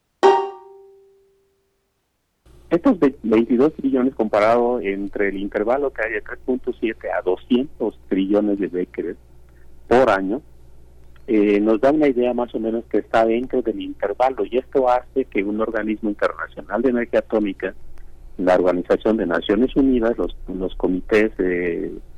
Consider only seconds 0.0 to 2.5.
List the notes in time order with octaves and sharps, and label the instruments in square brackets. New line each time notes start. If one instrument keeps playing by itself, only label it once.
[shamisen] F#4 G4 A#5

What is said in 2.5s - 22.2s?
Estos ve- 22 trillones comparado entre el intervalo que hay de 3.7 a 200 trillones de becquerel por año, eh, nos da una idea más o menos que está dentro del intervalo y esto hace que un organismo internacional de energía atómica, la Organización de Naciones Unidas, los, los comités eh,